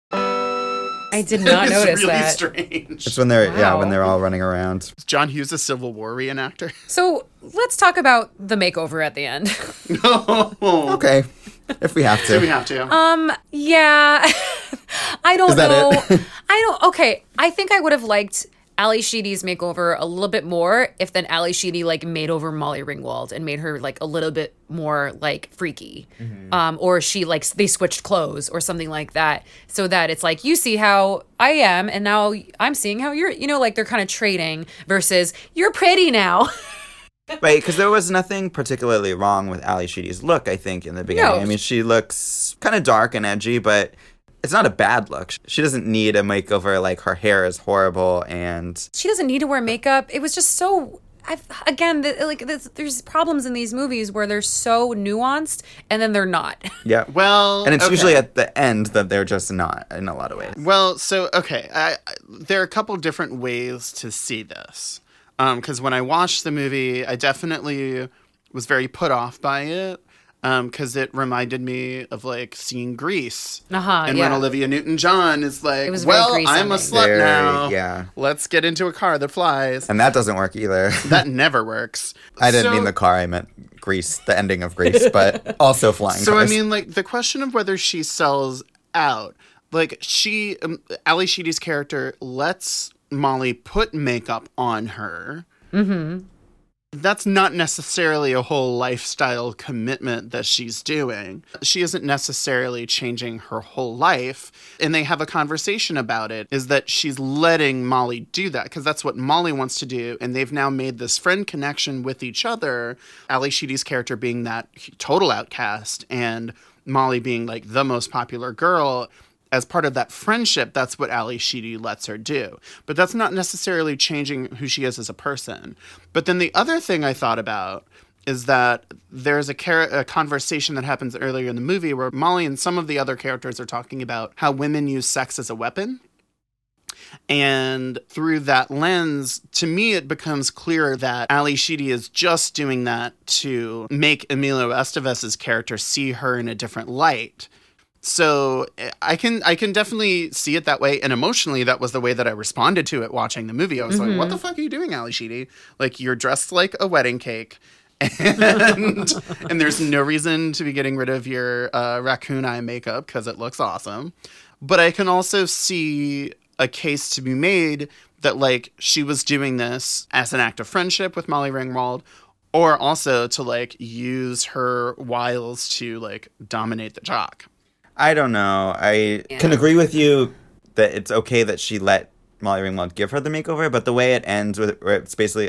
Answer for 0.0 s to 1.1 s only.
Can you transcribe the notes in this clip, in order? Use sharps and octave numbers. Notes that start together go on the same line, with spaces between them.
G3 B3 E6